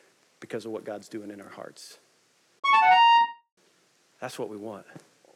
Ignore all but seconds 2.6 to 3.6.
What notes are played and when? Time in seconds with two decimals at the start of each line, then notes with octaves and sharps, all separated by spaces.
2.64 C#6
2.73 A5
2.82 F#5
2.90 A#5